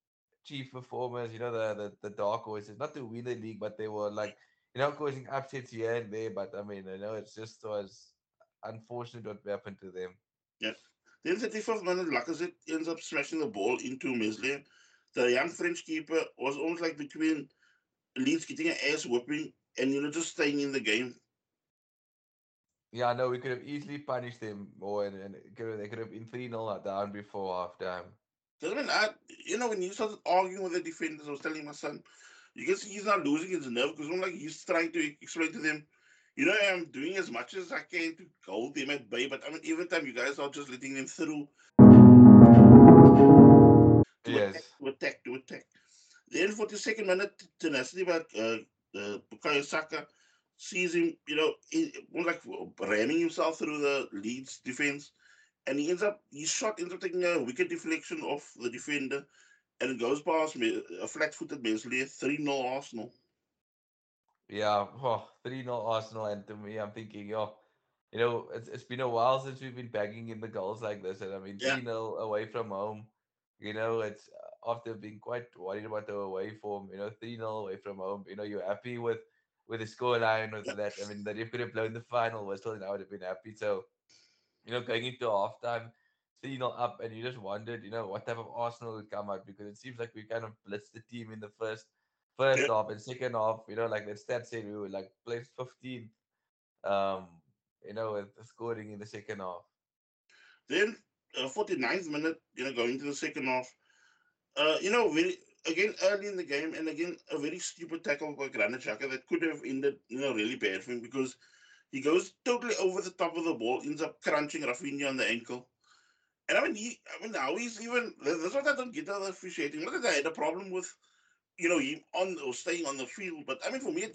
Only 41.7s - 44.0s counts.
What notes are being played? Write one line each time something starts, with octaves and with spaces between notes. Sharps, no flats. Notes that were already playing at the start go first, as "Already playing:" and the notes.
G#2 B2
G#2 B2
G#2
A#2
G#2 B2
A#2 C#3
C#3 E3
C#3
D#3
A#2 C#3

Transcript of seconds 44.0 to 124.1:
to attack, Yes. to attack, to attack. Then for the second minute, tenacity by uh, uh, Bukayo Saka sees him, you know, he, like ramming himself through the Leeds defense, and he ends up, his shot ends up taking a wicked deflection off the defender, and it goes past me, a flat-footed Meslier, 3-0 Arsenal. Yeah, oh, 3 0 Arsenal, and to me, I'm thinking, yo, you know, it's, it's been a while since we've been bagging in the goals like this, and I mean, Yeah. 3 0 away from home, you know, it's uh, after being quite worried about the away form, you know, 3 0 away from home, you know, you're happy with with the scoreline, with Yeah. that. I mean, that if could have blown the final whistle, and I would have been happy. So, you know, going into halftime, 3 0 up, and you just wondered, you know, what type of Arsenal would come out because it seems like we kind of blitzed the team in the first first Yeah. half and second half, you know, like the stat said, we were like placed 15th, um, you know, with the scoring in the second half. Then, uh, 49th minute, you know, going to the second half, uh, you know, very, again, early in the game, and again, a very stupid tackle by Granit Xhaka that could have ended, you know, really bad for him because he goes totally over the top of the ball, ends up crunching Rafinha on the ankle. And I mean, he, I mean, now he's even, that's what I don't get out of officiating. Not that I had a problem with, you know, him on or staying on the field, but I mean, for me, it